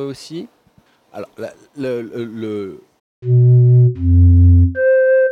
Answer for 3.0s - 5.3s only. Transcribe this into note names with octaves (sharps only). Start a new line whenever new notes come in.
B2
F2
C5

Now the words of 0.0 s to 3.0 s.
eux aussi? Alors, la- le- le- le-